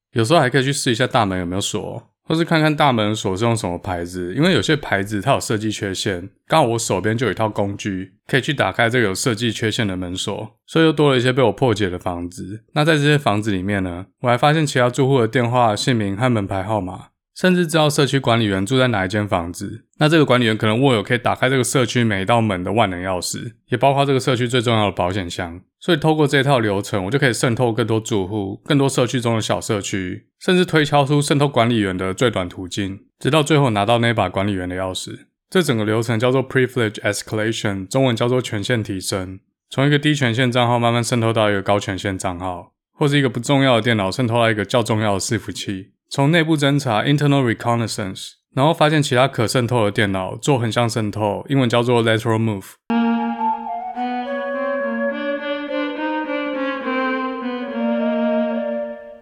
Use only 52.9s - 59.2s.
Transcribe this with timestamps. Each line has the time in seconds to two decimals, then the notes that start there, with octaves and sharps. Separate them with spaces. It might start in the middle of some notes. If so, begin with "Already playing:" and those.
Already playing: A#3 G#5
53.38 A5
53.53 G#5
53.68 F5
53.81 F#5
53.95 B3 F#5
54.25 C#5
54.54 C4
54.83 A#3
55.11 D4
55.40 D4
55.68 D4 C5
55.83 B4
55.96 D#4 C5
56.26 D4 C5
56.56 C#4
56.84 C4 A#4
57.03 A4
57.22 A#4
57.42 B3 B4
57.61 C#5
57.70 A#3
57.80 D5
58.00 D#5
58.51 C#5
58.57 D5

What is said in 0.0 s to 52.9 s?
有时候还可以去试一下大门有没有锁，或是看看大门锁是用什么牌子，因为有些牌子它有设计缺陷。刚好我手边就有一套工具，可以去打开这个有设计缺陷的门锁，所以又多了一些被我破解的房子。那在这些房子里面呢，我还发现其他住户的电话、姓名和门牌号码。甚至知道社区管理员住在哪一间房子，那这个管理员可能握有可以打开这个社区每一道门的万能钥匙，也包括这个社区最重要的保险箱。所以透过这套流程，我就可以渗透更多住户、更多社区中的小社区，甚至推敲出渗透管理员的最短途径，直到最后拿到那把管理员的钥匙。这整个流程叫做 Privilege Escalation，中文叫做权限提升，从一个低权限账号慢慢渗透到一个高权限账号，或是一个不重要的电脑渗透到一个较重要的伺服器。从内部侦查 （internal reconnaissance），然后发现其他可渗透的电脑，做横向渗透，英文叫做 lateral move。